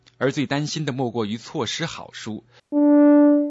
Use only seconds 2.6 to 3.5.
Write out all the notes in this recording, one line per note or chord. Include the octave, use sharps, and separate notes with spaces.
D4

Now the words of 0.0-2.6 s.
而最担心的莫过于错失好书。